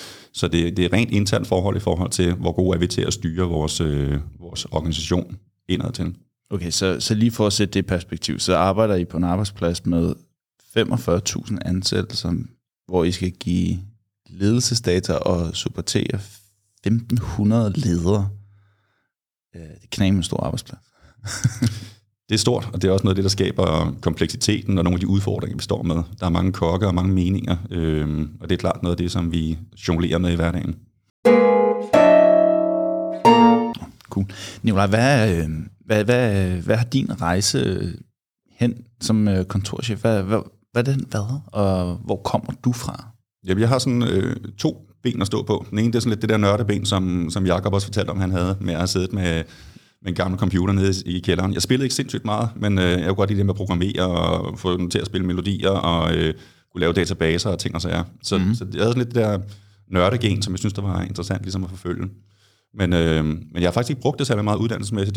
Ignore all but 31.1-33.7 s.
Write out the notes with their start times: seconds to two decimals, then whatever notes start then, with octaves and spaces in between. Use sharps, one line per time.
31.25 G#3 A#3 G#4 B4
31.93 F#3 D4 E4 C#5 D#5 E5
33.25 A#2 A#3 A4 A#5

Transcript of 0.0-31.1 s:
så det, det er rent internt forhold i forhold til, hvor gode er vi til at styre vores, øh, vores organisation indad til. Okay, så, så lige for at sætte det i perspektiv, så arbejder I på en arbejdsplads med 45.000 ansættelser, hvor I skal give ledelsesdata og supportere 1.500 ledere. Øh, det er knæ en stor arbejdsplads. det er stort, og det er også noget af det, der skaber kompleksiteten og nogle af de udfordringer, vi står med. Der er mange kokke og mange meninger, øh, og det er klart noget af det, som vi jonglerer med i hverdagen.